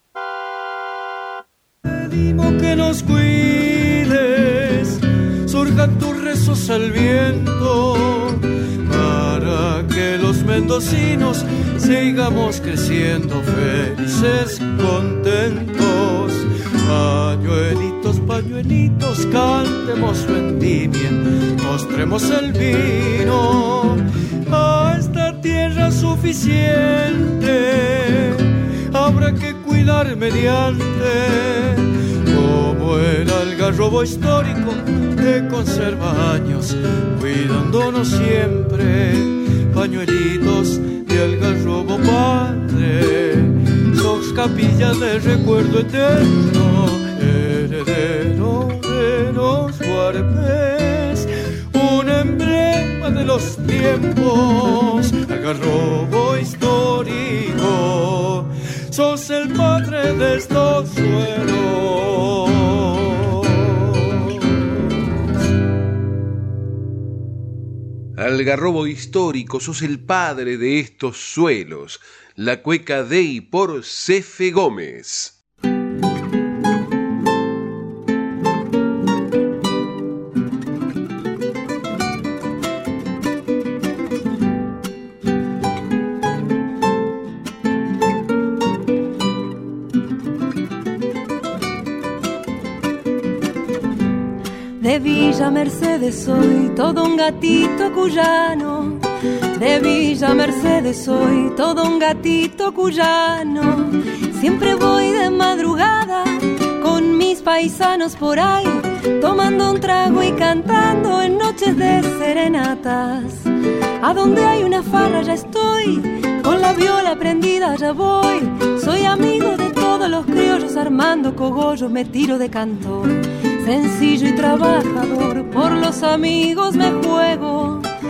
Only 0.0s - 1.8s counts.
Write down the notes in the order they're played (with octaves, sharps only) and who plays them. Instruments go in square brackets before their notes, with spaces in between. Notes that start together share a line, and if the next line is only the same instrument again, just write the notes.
[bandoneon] G4 B4 F5 C6 F6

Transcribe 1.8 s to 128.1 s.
pedimos que nos cuides, surjan tus rezos al viento, para que los mendocinos sigamos creciendo felices, contentos. Pañuelitos, pañuelitos, cantemos vendimia, mostremos el vino a esta tierra suficiente. Habrá que cuidar mediante, como el algarrobo histórico que conserva años, cuidándonos siempre, pañuelitos de algarrobo padre, sos capilla de recuerdo eterno, heredero de los huarpes, un emblema de los tiempos, algarrobo histórico sos el padre de estos suelos. Algarrobo histórico, sos el padre de estos suelos. La cueca de y por Cefe Gómez. De Villa Mercedes soy todo un gatito cuyano. De Villa Mercedes soy todo un gatito cuyano. Siempre voy de madrugada con mis paisanos por ahí, tomando un trago y cantando en noches de serenatas. A donde hay una farra ya estoy, con la viola prendida ya voy. Soy amigo de todos los criollos armando cogollos, me tiro de cantor sencillo y trabajador, por los amigos me juego.